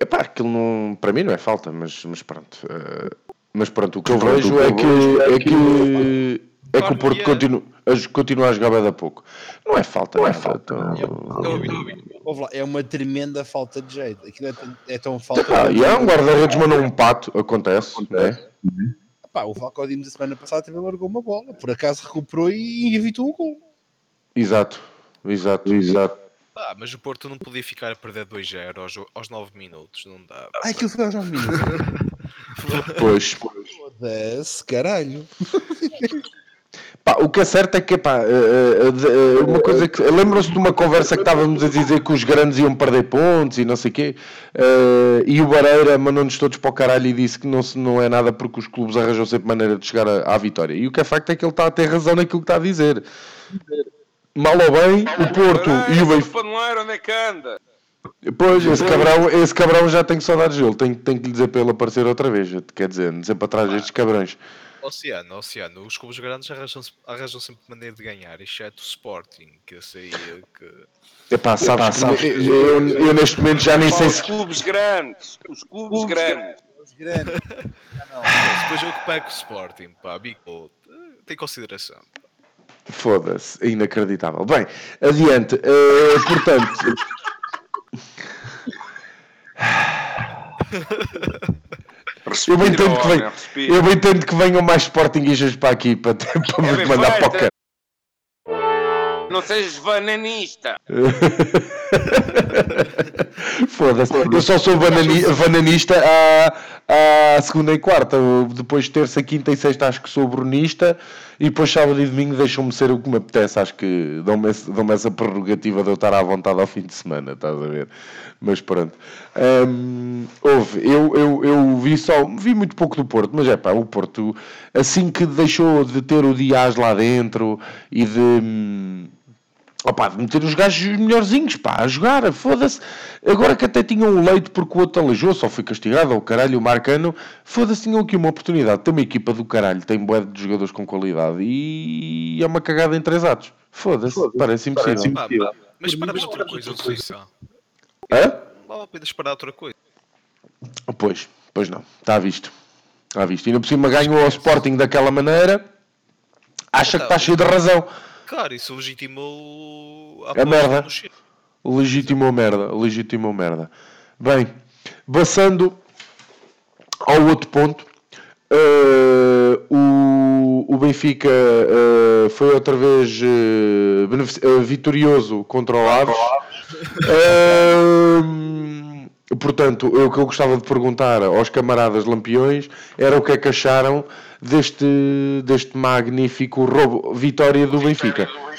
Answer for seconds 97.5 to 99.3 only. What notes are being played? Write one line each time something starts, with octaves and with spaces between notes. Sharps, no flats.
E2 A4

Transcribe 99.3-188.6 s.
Não sejas bananista. Foda-se. Eu só sou banani, bananista à, à segunda e quarta. Depois terça, quinta e sexta acho que sou brunista. E depois sábado e domingo deixam-me ser o que me apetece. Acho que dão-me dão essa prerrogativa de eu estar à vontade ao fim de semana, estás a ver? Mas pronto. Um, houve, eu, eu, eu vi só, vi muito pouco do Porto, mas é pá, o Porto, assim que deixou de ter o Dias lá dentro e de hum, Opa, de meter os gajos melhorzinhos, pá, a jogar, foda-se. Agora que até tinham um leito porque o outro aleijou, só foi castigado, o caralho, o Marcano, foda-se, tinham aqui uma oportunidade. Tem uma equipa do caralho, tem bué de jogadores com qualidade e é uma cagada em três atos. Foda-se, Foda parece impossível. Parece impossível. mas esperava outra coisa, Luísa. Hã? Não vale a pena esperar outra coisa. Pois, pois não, está visto. Está visto. E ainda por cima ganhou ao Sporting daquela maneira, acha que está cheio de razão. Claro, isso legitimou a, a merda. Legitimou merda, legitimou merda. Bem, passando ao outro ponto, uh, o, o Benfica uh, foi outra vez uh, vitorioso contra o Aves. Portanto, o que eu gostava de perguntar aos camaradas lampiões era o que é que acharam deste, deste magnífico roubo, vitória do Benfica.